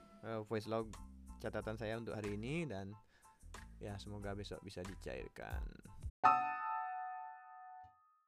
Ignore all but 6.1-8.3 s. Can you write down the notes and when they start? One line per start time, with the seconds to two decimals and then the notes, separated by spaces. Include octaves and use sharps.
6.24 F#5 A5 D#6 E6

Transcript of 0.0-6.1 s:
uh, voice log catatan saya untuk hari ini dan ya semoga besok bisa dicairkan.